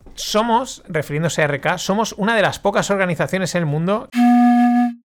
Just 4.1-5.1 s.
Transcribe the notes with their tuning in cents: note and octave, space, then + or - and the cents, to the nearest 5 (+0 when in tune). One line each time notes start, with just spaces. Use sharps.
B3 -35